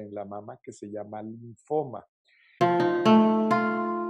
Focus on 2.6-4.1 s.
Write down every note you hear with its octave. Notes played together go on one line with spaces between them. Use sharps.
F3
D#4
A3
F4